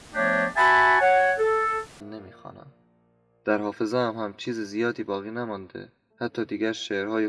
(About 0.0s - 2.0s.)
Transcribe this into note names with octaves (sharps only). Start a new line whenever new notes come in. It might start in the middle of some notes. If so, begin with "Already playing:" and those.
F3 A3 B3 D4 G4 C#5
F#4 E5 F#5 G#5 A5 B5
C#5 F#5
A4